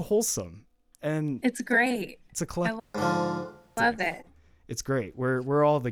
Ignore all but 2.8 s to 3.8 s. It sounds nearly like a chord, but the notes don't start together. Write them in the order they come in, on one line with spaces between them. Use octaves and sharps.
G#2 D3 F3